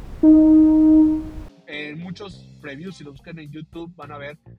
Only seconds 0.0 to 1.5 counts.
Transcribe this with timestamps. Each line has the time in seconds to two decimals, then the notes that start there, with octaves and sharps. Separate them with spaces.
0.23 D#4